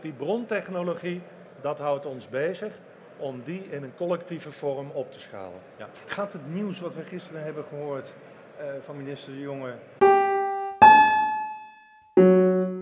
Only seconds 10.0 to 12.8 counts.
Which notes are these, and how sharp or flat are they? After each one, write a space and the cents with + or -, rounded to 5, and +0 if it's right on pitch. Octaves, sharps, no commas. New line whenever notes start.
G4 +5
A5 -40
F#3 +0